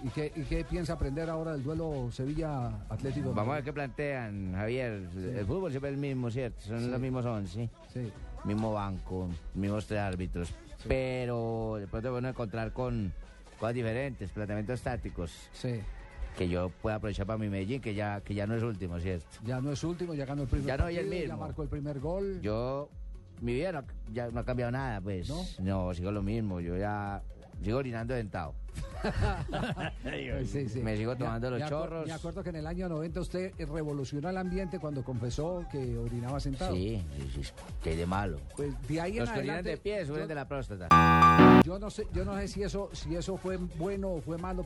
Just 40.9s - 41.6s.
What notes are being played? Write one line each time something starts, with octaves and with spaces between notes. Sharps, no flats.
E2 D6
D6
B2 F#3 B3 D4